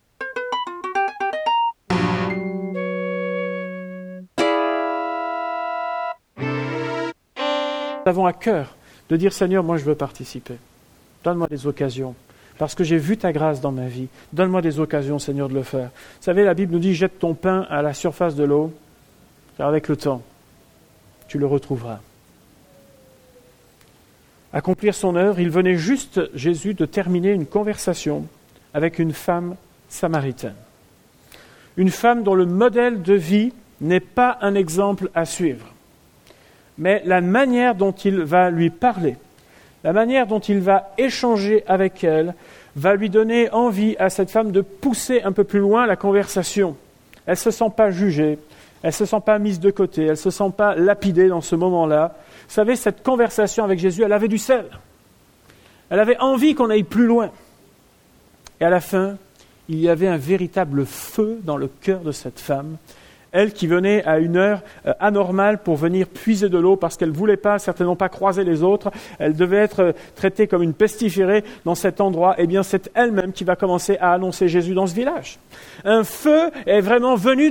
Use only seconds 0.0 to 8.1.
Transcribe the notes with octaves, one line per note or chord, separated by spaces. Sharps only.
C5
B4
B5
F4
F#4
G4
G#5
G4
D#5
A#5
A#1 G2 F#3 G3
C7
B4 C#5
E4 G#4 D5 E5 F5 B5
C3 D4 E4 A4 A#4
C4 D4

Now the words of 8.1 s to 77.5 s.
avons à cœur de dire Seigneur, moi je veux participer. Donne-moi des occasions. Parce que j'ai vu ta grâce dans ma vie. Donne-moi des occasions, Seigneur, de le faire. Vous savez, la Bible nous dit jette ton pain à la surface de l'eau, car avec le temps, tu le retrouveras accomplir son œuvre, il venait juste, Jésus, de terminer une conversation avec une femme samaritaine. Une femme dont le modèle de vie n'est pas un exemple à suivre, mais la manière dont il va lui parler, la manière dont il va échanger avec elle, va lui donner envie à cette femme de pousser un peu plus loin la conversation. Elle ne se sent pas jugée, elle ne se sent pas mise de côté, elle ne se sent pas lapidée dans ce moment-là, vous savez, cette conversation avec Jésus, elle avait du sel. Elle avait envie qu'on aille plus loin. Et à la fin, il y avait un véritable feu dans le cœur de cette femme. Elle qui venait à une heure euh, anormale pour venir puiser de l'eau parce qu'elle ne voulait pas, certainement pas croiser les autres, elle devait être euh, traitée comme une pestiférée dans cet endroit, eh bien c'est elle-même qui va commencer à annoncer Jésus dans ce village. Un feu est vraiment venu